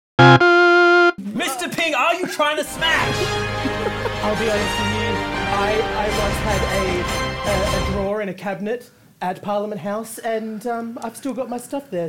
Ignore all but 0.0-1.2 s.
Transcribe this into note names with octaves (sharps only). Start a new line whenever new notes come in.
C3 F4 G#5
F4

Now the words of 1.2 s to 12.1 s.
Mr. Ping, are you trying to smash? I'll be honest with you. I, I once had a, a, a drawer in a cabinet at Parliament House, and um, I've still got my stuff there.